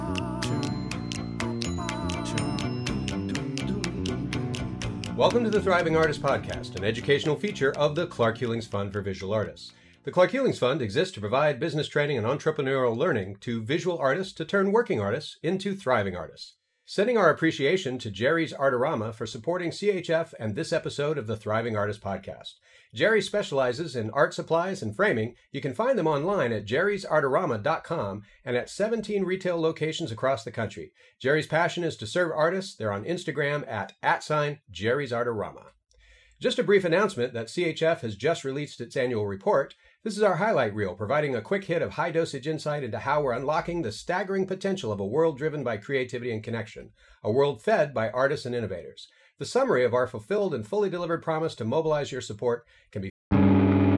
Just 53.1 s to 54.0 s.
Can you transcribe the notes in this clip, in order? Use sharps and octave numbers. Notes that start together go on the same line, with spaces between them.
G2 C#3